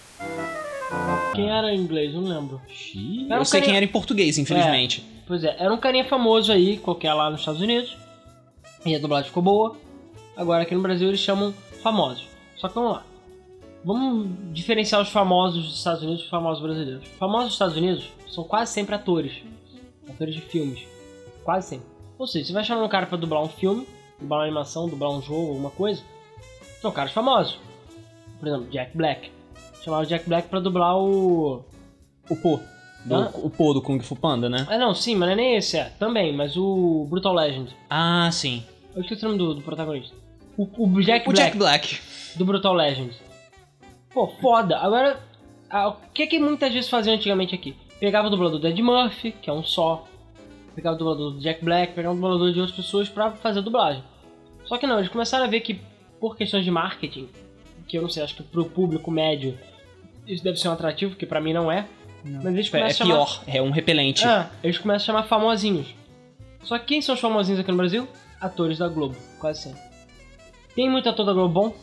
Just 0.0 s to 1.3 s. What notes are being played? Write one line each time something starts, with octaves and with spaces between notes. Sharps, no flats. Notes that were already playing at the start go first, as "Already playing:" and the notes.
G2 E3 F5
E5
D#5
D5
C#5
C5
F2 D3 F3 B4
C5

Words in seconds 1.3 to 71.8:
Quem era em inglês? Não lembro. Xiii, Eu um sei carinha- quem era em português, infelizmente. Pois é, era um carinha famoso aí, qualquer lá nos Estados Unidos. E a dublagem ficou boa. Agora aqui no Brasil eles chamam famosos. Só que vamos lá. Vamos diferenciar os famosos dos Estados Unidos dos famosos brasileiros. Famosos dos Estados Unidos são quase sempre atores. Atores de filmes. Quase sempre. Ou seja, você vai chamar um cara pra dublar um filme, dublar uma animação, dublar um jogo, alguma coisa. São caras famosos. Por exemplo, Jack Black. Chamava o Jack Black pra dublar o. O Pô. Do, Hã? o Pô do Kung Fu Panda, né? Ah, não, sim, mas não é nem esse, é. Também, mas o Brutal Legend. Ah, sim. Eu esqueci o nome do, do protagonista. O, o Jack o Black Jack Black. do Brutal Legend. Pô, foda. Agora, ah, o que que muitas vezes faziam antigamente aqui? Pegava o dublador do Ed Murphy, que é um só. Pegava o dublador do Jack Black, pegava o dublador de outras pessoas pra fazer a dublagem. Só que não, eles começaram a ver que, por questões de marketing, que eu não sei, acho que pro público médio isso deve ser um atrativo, que pra mim não é. Mas eles É, começam a chamar... pior, é um repelente. Ah, eles começam a chamar famosinhos. Só que quem são os famosinhos aqui no Brasil? Atores da Globo, quase sempre. Tem muito ator da Globo bom?